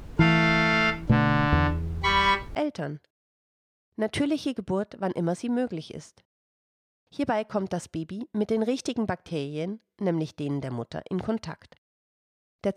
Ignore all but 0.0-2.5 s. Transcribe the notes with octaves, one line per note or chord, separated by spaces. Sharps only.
E3 A3 F5
B2 D3 A3
E2
G3 B5 C#6